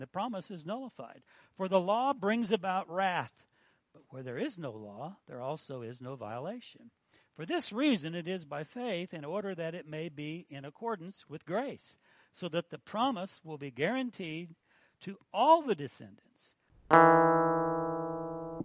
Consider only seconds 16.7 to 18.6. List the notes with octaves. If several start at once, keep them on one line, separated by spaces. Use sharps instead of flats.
D#3 E3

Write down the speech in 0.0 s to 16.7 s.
the promise is nullified. For the law brings about wrath. But where there is no law, there also is no violation. For this reason it is by faith, in order that it may be in accordance with grace, so that the promise will be guaranteed to all the descendants,